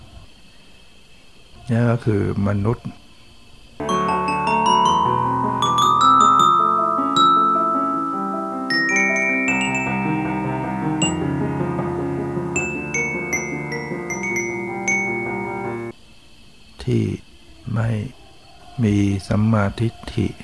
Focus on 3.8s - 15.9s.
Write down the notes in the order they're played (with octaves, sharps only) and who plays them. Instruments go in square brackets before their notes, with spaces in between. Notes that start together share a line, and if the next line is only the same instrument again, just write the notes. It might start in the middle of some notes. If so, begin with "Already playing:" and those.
Already playing: [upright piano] D2 D3 A3
[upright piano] F#3 [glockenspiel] C#6
[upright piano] D2 [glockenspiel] A5
[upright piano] D3 [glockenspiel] A5
[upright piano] A3 [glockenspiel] A#5
[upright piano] F#3 [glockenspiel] B5
[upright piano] E2 [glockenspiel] C6
[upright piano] B2
C4
G#3
[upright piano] E2 [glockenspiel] D6
[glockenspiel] D6
[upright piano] B2 [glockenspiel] D#6
[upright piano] C4 [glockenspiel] E6
[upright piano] G#3 [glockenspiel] D#6
[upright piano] F3 [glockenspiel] D#6
[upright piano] A3
E4
C#4
[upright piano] F3 [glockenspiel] E6
[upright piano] A3
E4
C#4
E3
G3
E4
C4
[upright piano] E3 [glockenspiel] A#6
[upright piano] G3 [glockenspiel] D7
[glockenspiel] C#7
[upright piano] E4
[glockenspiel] C#7
D7
[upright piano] C4
[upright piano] C2 [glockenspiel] E7
[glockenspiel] F7
[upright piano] C3
[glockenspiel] E7
[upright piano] C2
D#3
C2
C3
C2
D#3
[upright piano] F2 [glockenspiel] F7
[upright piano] C#3
G#3
F3
F2
C#3
G#3
F3
[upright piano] D2 [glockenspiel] E7
[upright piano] D3
[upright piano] A#3 [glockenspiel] C#7
[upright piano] F3
[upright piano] D2 [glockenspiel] C7
[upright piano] D3
[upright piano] A#3 [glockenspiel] B6
[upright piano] F3
[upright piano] C2 [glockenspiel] C7
[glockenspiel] C#7
[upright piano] A#2
[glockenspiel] C7
[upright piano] C2
G3
[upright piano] C2 [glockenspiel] C#7
[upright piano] A#2
C2
G3
A#2